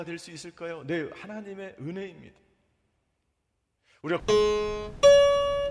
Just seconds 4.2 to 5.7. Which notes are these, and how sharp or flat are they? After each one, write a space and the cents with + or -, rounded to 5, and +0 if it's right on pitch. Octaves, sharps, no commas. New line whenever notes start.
G#3 +25
C#5 +40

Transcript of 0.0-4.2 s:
될수 있을까요? 네, 하나님의 은혜입니다. 우리가